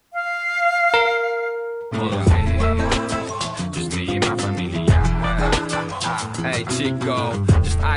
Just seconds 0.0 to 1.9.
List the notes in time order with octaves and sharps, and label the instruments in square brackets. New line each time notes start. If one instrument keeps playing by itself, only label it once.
[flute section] F5
[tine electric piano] A#4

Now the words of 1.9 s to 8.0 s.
models here. Just me and my familia. Hey Chico,